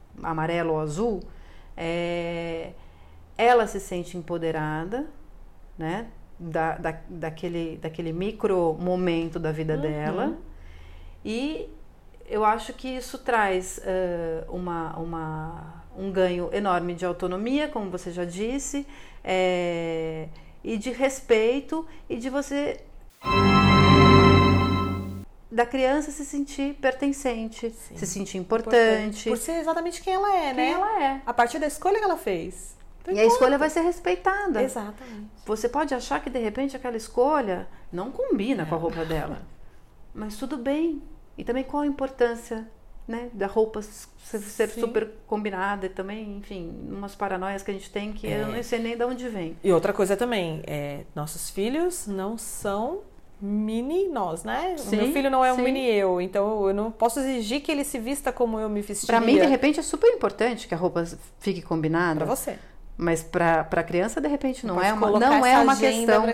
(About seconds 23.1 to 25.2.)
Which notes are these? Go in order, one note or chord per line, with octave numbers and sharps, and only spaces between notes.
G1 F#2 C#3 G3 C6 E6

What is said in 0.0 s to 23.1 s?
amarelo ou azul, é, ela se sente empoderada, né, da, da, daquele, daquele micro momento da vida dela, e eu acho que isso traz eh, uma, uma, um ganho enorme de autonomia, como você já disse, eh, e de respeito e de você